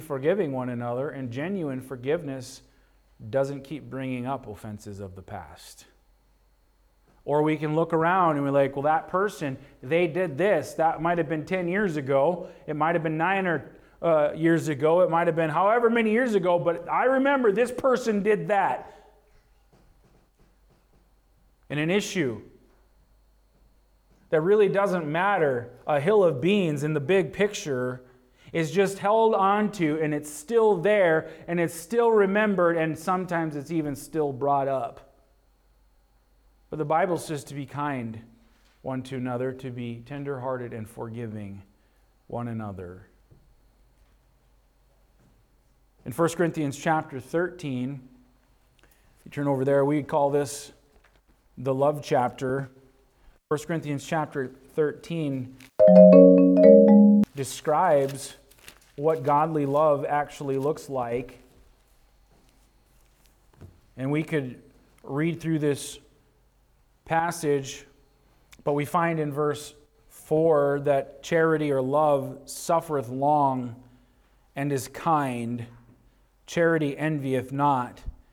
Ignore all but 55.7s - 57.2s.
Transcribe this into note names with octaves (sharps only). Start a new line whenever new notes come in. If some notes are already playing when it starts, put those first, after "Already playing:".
C5 D#5
F#3
C5 D#5
C#4 A#4 C#5
C#4
D#5
G#3 A#4 C#5
G#3